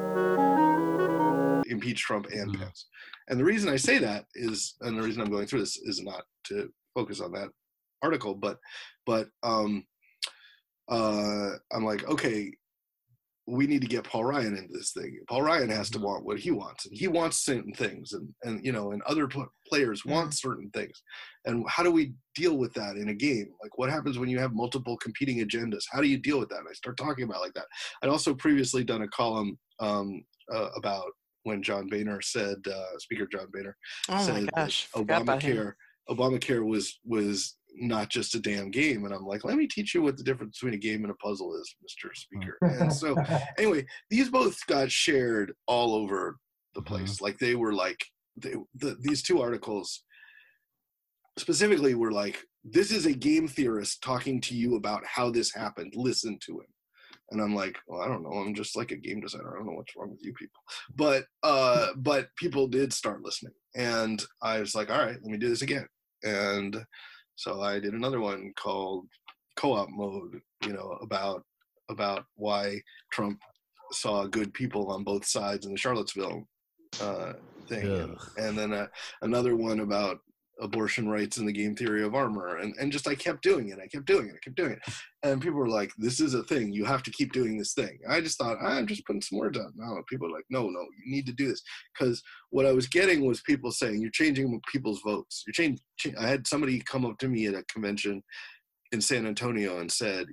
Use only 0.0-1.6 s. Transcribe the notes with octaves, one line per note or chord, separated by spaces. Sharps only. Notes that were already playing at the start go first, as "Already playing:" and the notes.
Already playing: D#2 D#3 F#3
F#4
C#4
C#2 C#3 E3 D#4
E4
F#4
E4
D#4
C#4